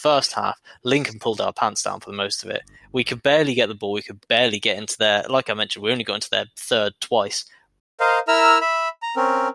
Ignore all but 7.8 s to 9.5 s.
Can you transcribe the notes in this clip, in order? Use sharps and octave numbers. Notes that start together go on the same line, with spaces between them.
A#4 C5 D#5 F5
E4 A#4 E5 A#5 E6 F6
E5 B5
A#5
C4 C#4 A#4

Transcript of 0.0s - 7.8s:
first half, Lincoln pulled our pants down for the most of it. We could barely get the ball, we could barely get into their, like I mentioned, we only got into their third twice